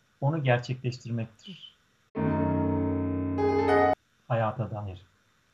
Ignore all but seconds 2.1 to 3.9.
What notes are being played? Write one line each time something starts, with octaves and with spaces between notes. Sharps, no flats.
F#2 D#3 A3
G#4
G#4
A4
D#5 F#5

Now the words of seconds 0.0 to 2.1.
onu gerçekleştirmektir